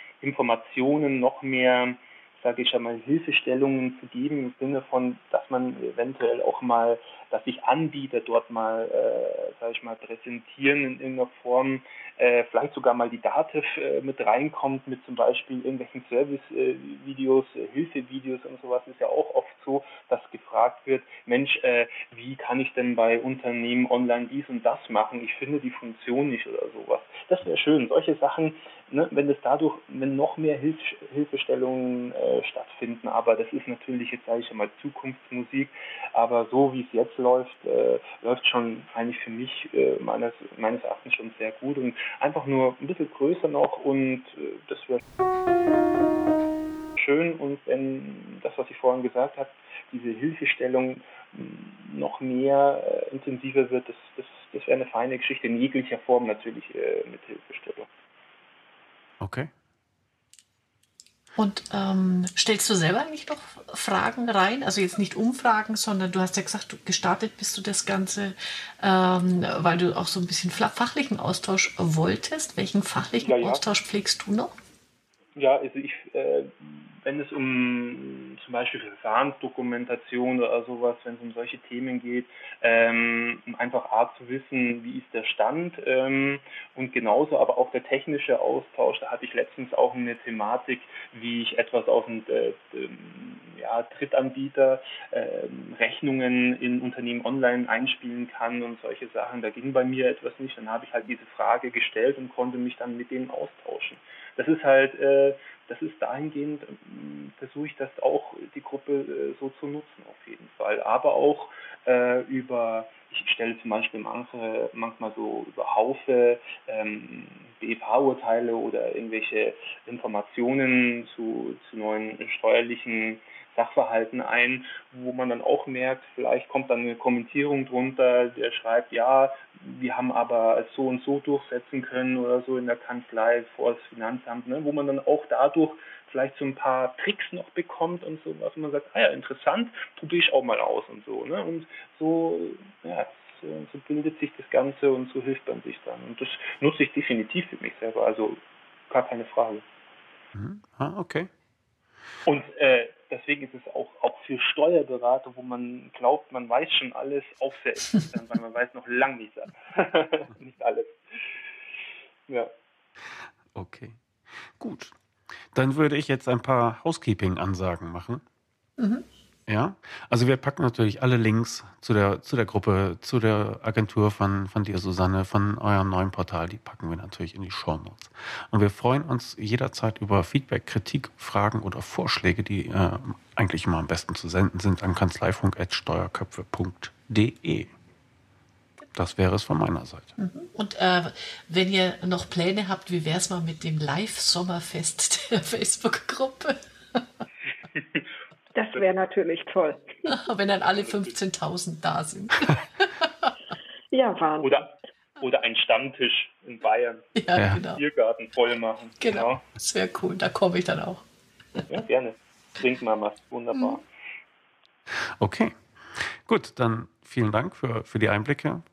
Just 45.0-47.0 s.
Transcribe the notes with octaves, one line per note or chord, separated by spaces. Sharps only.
F#4
F4
D#4
F4
F4
D#4
D#4